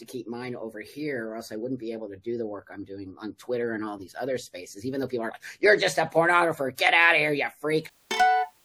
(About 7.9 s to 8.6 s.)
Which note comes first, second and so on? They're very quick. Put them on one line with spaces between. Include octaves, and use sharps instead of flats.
A4 A5 B5 F#5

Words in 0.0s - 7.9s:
to keep mine over here, or else I wouldn't be able to do the work I'm doing on Twitter and all these other spaces. Even though people are like, "You're just a pornographer, get out of here, you freak."